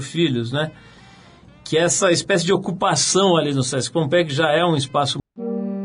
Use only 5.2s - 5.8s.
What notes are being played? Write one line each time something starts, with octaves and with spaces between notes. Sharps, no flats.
G3 A#3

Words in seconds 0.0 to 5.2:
filhos, né? Que é essa espécie de ocupação ali no Sesc Pompeia, que já é um espaço